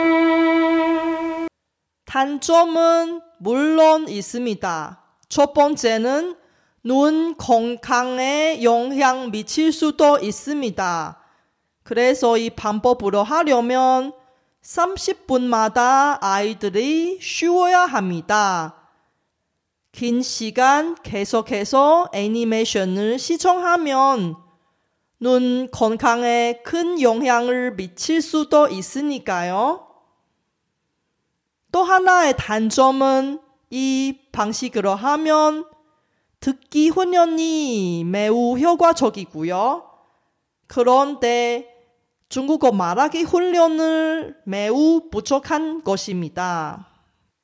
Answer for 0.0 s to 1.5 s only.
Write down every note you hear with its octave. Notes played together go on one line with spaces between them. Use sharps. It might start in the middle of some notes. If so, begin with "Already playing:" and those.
Already playing: E4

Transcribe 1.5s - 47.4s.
단점은 물론 있습니다. 첫 번째는 눈 건강에 영향 미칠 수도 있습니다. 그래서 이 방법으로 하려면 30분마다 아이들이 쉬어야 합니다. 긴 시간 계속해서 애니메이션을 시청하면 눈 건강에 큰 영향을 미칠 수도 있으니까요. 또 하나의 단점은 이 방식으로 하면 듣기 훈련이 매우 효과적이고요. 그런데 중국어 말하기 훈련을 매우 부족한 것입니다.